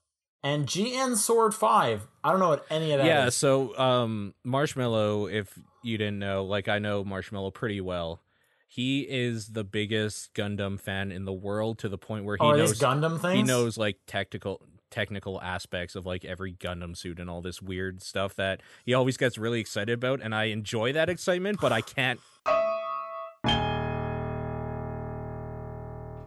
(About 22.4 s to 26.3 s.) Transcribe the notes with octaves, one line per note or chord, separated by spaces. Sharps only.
E5 C#6 D#6
D#1 G#5 G7